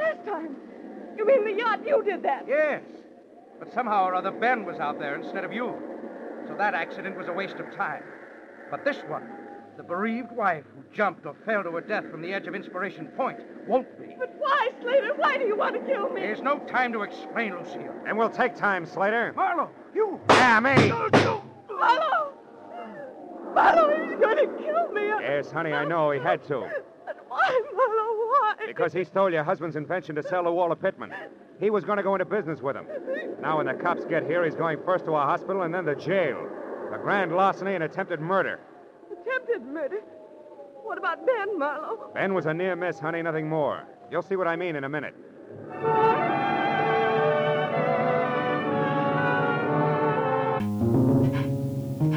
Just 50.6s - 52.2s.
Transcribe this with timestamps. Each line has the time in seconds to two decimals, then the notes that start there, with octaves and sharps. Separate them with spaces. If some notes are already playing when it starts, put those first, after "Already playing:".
Already playing: G#2
50.81 A#2
50.94 C3
51.08 C#3
51.20 C#3
52.00 D#3